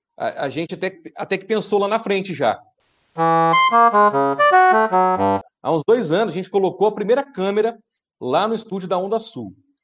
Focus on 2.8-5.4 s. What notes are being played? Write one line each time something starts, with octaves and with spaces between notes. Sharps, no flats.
E3
C6
A#3
G#3
C#3
D5
F#4
A3
F#3
G2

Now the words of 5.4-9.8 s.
Há uns dois anos a gente colocou a primeira câmera lá no estúdio da Onda Sul.